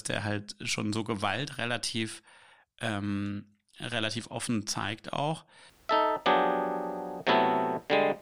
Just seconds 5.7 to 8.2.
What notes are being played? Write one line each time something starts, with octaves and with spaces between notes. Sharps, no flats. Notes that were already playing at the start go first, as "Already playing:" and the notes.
D#4 A4 E5
F3 F#3 B3 D4 G4 G#4
C3 F#3 A3 B3 E4 A4
D3 G3 G#3